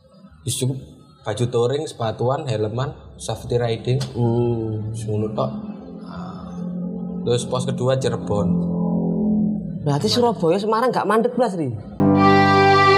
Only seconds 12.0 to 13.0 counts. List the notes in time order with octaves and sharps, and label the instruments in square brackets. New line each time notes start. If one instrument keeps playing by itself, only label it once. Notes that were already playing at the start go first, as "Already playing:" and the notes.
Already playing: [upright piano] G1 G2 G3
[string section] G4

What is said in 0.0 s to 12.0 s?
Cukup baju touring, sepatuan, helman, safety riding, Hmm. ngono tok. Terus pos kedua Cirebon. Berarti Surabaya Semarang enggak mandek belas nih.